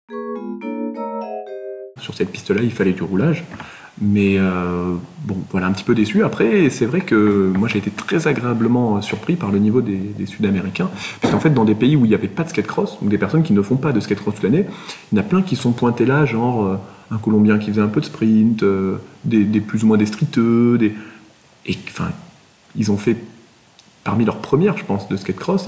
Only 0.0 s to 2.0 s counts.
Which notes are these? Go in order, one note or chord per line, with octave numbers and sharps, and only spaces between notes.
A#3 G#4 B4 C#6
G#3 B3 F4
A#3 D4 E4 A4 C#5
A3 A#4 C#5 D#5 A#5 E6
G#4 C5 D#5 E5 F#5
G4 C5 D#5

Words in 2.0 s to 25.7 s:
Sur cette piste-là, il fallait du roulage. Mais euh, bon, voilà, un petit peu déçu. Après, c'est vrai que moi, j'ai été très agréablement surpris par le niveau des, Sud-Américains. Puisqu'en fait, dans des pays où il n'y avait pas de skate cross, donc des personnes qui ne font pas de skate cross toute l'année, il y en a plein qui sont pointés là, genre euh, un Colombien qui faisait un peu de sprint, euh, des, plus ou moins des streeteux, des... et enfin, ils ont fait parmi leurs premières, je pense, de skate cross.